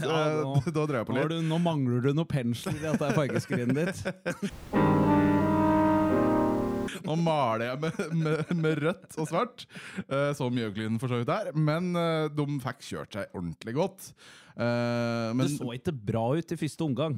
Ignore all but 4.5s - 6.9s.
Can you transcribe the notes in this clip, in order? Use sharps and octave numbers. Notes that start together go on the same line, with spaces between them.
G2 D#3 G#3 C4
D4
D#4
A#2 G3 C4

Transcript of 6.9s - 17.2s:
Nå maler jeg med, med, med rødt og svart, eh, som Gjøviklin for så vidt er. Men eh, de fikk kjørt seg ordentlig godt. Eh, men Det så ikke bra ut i første omgang.